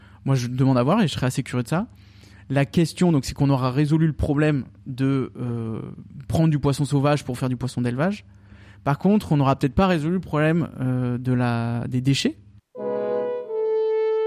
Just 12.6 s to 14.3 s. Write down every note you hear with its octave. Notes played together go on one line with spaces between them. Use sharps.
C#2 B2 G#3 B4
A4